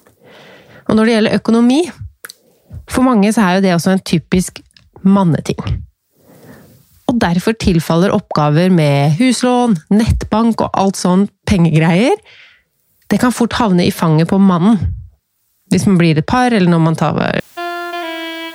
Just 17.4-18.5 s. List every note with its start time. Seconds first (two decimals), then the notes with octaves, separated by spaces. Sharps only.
17.57 F4
17.93 F4
18.02 E4